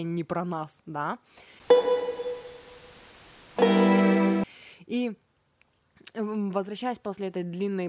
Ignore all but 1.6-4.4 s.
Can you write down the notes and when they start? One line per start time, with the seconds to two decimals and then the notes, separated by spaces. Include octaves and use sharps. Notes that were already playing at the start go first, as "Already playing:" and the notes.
1.70 B4
3.58 G3 B3 E4 A#4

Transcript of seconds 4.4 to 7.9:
И возвращаясь после этой длинной